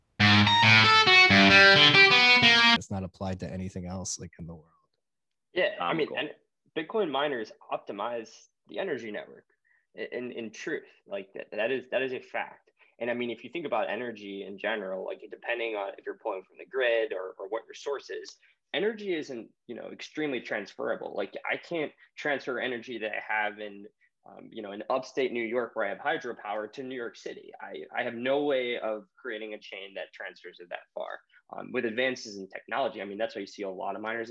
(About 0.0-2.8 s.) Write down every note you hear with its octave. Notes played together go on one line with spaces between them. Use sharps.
G#2
A#5
A2
A4
F#4
G2
G3
D3
G4
B3
A#3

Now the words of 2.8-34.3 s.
It's not applied to anything else like in the world. Yeah, I mean, and Bitcoin miners optimize the energy network. In in truth, like that, that is that is a fact. And I mean, if you think about energy in general, like depending on if you're pulling from the grid or, or what your source is, energy isn't you know extremely transferable. Like I can't transfer energy that I have in um, you know, in upstate New York where I have hydropower to New York City. I, I have no way of creating a chain that transfers it that far. Um, with advances in technology, I mean, that's why you see a lot of miners